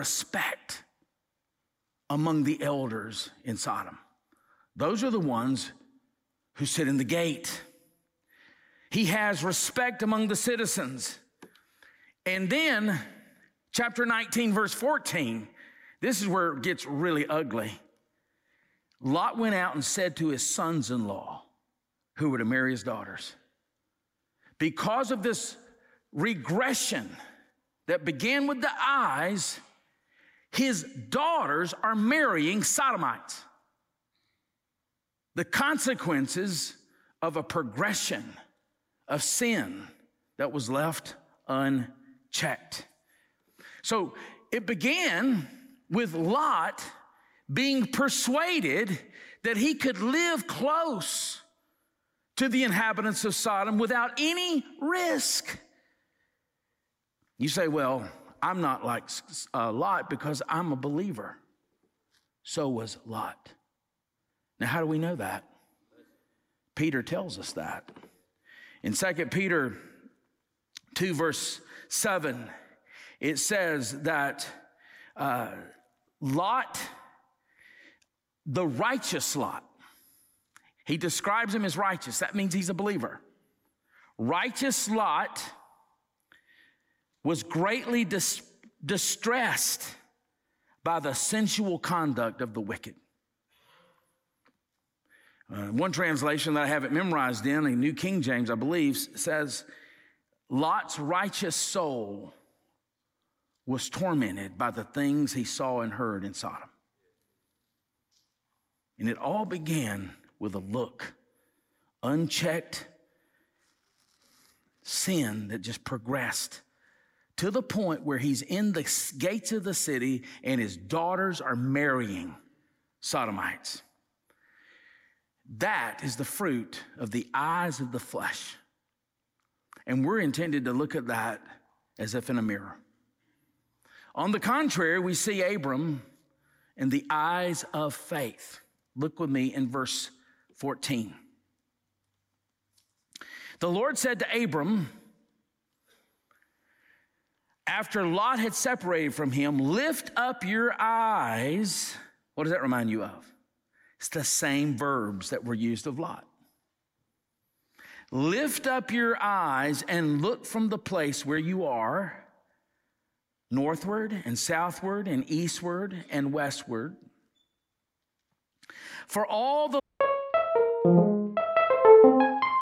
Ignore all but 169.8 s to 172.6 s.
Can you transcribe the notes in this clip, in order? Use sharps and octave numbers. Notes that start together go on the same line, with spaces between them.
C#5
E5
A#4
F3
G#3
E5
E5
C5
A4
C4
G#5
C6